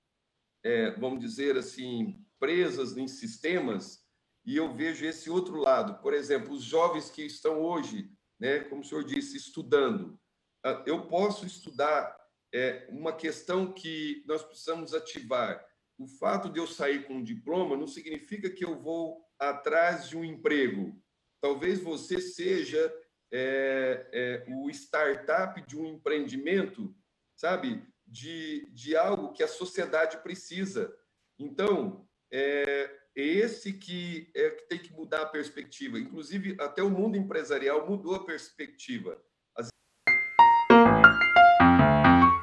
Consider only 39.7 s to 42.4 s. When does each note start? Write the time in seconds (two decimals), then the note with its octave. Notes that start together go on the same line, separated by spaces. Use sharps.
40.07 C7
40.39 A#5
40.70 A#3
40.85 A1
41.04 F6
41.21 C7
41.36 F5
41.60 F2
41.79 D2
42.04 F2
42.22 C#6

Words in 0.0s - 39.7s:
é, vamos dizer assim, presas em sistemas, e eu vejo esse outro lado. Por exemplo, os jovens que estão hoje, né, como o senhor disse, estudando. Ah, eu posso estudar é, uma questão que nós precisamos ativar. O fato de eu sair com um diploma não significa que eu vou atrás de um emprego. Talvez você seja é, é, o startup de um empreendimento sabe, de, de algo que a sociedade precisa. Então, é, é esse que é que tem que mudar a perspectiva. Inclusive, até o mundo empresarial mudou a perspectiva. As